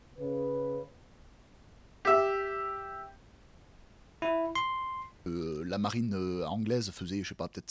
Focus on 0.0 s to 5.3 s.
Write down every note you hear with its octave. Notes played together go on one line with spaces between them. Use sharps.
C#3 B4
G4 E5
E4
C6